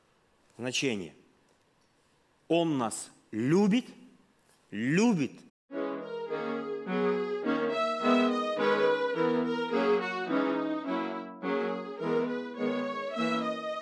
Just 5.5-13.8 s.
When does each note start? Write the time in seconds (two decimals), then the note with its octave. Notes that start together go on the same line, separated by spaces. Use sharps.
5.72 E3 G#3 C#4
6.01 A#4
6.29 D#3 A#3 C#4 G#4
6.86 F#3 B3 G#4
7.44 D#3 A#3 C#4
7.72 E5
8.00 D#3 G#3 B3 E5
8.29 D#5
8.58 D#3 G#3 C#4 B4
9.15 E3 B3 A#4
9.44 A#4
9.72 F#3 A#3 C#4 G#4
10.00 F#4
10.28 E3 G#3 C#4 D#4
10.85 F#3 A#3 C#4 E4
11.43 F#3 A#3 C#4 G#4
12.00 E3 G#3 B3 A#4
12.29 B4
12.57 D#3 G#3 B3 C#5
13.14 E3 A#3 C#4 E5
13.43 D#5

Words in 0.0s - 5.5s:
значения. Он нас любит, любит